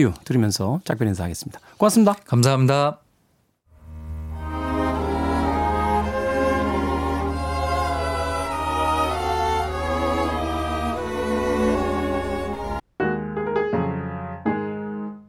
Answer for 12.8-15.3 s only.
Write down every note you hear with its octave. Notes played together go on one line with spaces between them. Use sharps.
D#2 D#3 G#3 F#4
G#4
A#4
G#4
F2 C#3 F#3
G#2 D#3 G#3 G#4